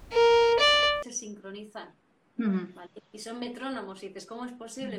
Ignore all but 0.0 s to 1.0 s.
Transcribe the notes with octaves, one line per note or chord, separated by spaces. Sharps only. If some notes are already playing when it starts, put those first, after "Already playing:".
A#4
D5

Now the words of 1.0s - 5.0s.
se sincronizan. ¿Vale? Y son metrónomos, y dices, ¿cómo es posible?